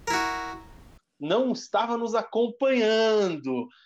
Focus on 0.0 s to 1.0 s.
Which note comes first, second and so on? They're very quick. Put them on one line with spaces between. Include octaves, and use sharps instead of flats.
A#4 E4 F#4